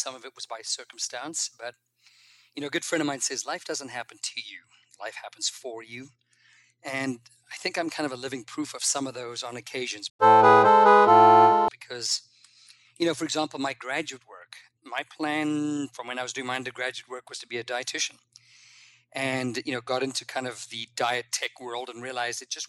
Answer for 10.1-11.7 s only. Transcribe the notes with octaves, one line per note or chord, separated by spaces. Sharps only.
A2 A4 C5
G#4 B4
G#3 A4 C5
G#4 B4
A2 F4 A4
G#3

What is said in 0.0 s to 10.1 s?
Some of it was by circumstance. But, you know, a good friend of mine says life doesn't happen to you, life happens for you. And I think I'm kind of a living proof of some of those on occasions